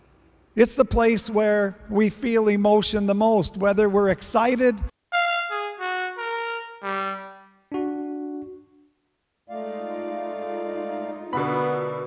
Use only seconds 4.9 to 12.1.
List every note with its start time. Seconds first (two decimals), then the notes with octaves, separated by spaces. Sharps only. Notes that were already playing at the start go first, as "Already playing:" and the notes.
5.13 F5
5.50 G#4
5.79 F#4
6.18 A#4
6.83 G3
7.72 D4 F#4
9.50 G#3 A3 D#4 F4 D5 F5
11.33 B2 D3 B3 A#4 D5 E5 B5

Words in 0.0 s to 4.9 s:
It's the place where we feel emotion the most, whether we're excited